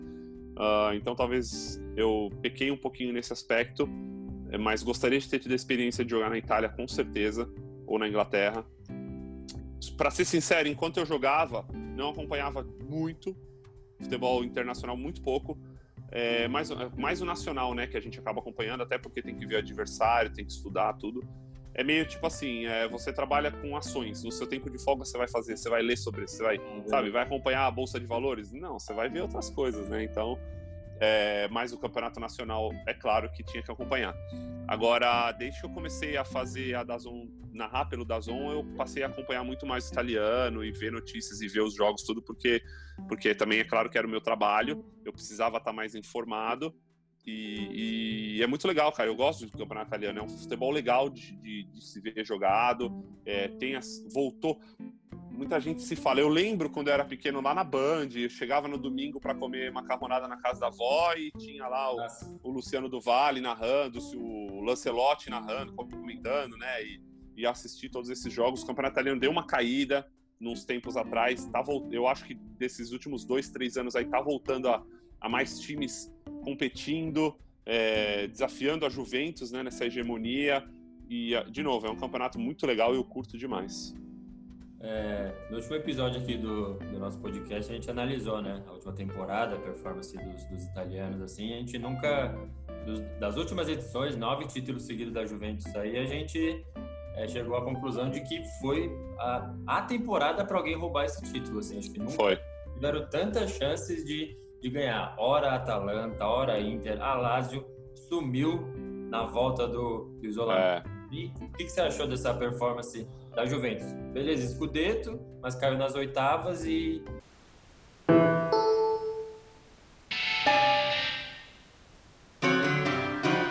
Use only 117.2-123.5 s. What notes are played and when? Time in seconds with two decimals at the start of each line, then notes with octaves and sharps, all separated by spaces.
118.09 E3
118.52 A4
120.12 B3 A4
120.46 C2 D5 G#5
120.91 C4 D4
122.42 F3 C4 F#4 C#5
122.63 D3 F#3
122.85 G2 C3 G3
123.23 F3 G3 D#4 F#4